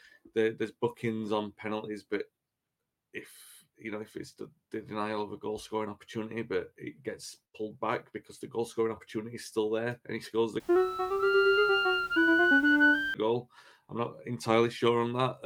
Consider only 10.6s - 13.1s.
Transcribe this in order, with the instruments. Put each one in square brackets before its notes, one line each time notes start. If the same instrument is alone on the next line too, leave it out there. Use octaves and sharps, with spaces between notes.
[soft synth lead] F4
[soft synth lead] F#4 [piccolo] E6
[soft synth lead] F#4
G4
[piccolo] E6
[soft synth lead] G4 [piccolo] F6
[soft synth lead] G4
G4
G#4
G4
F#4
[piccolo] F6
[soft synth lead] E4 [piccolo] F#6
[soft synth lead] E4
F4
C#4
[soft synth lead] D4 [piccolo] F#6
[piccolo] F#6
G6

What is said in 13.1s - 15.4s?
goal. I'm not entirely sure on that.